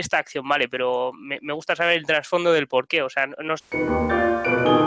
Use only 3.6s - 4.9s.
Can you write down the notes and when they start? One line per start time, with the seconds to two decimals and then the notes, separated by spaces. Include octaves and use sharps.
3.72 D#3 B4 C#7
3.87 D#2
4.09 F4 D5 D6 G6 A6
4.45 B2 B4 F#6 D7
4.65 D#3 A4 G#5 D#6 G7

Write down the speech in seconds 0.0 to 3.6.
esta acción, vale, pero me, gusta saber el trasfondo del por qué, o sea, no,